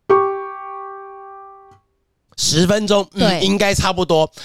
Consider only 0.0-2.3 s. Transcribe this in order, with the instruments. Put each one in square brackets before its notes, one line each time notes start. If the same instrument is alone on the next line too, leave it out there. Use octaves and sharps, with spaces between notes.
[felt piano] G4 C#6